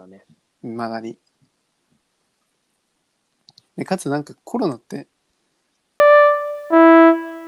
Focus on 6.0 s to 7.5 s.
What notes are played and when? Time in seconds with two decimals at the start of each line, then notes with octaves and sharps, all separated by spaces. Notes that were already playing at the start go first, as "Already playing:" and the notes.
Already playing: D5
6.72 E4